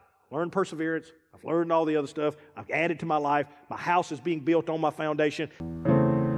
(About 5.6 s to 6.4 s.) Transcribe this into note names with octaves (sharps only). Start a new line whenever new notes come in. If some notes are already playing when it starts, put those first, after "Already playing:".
Already playing: E2
C#3 E3 A3 C4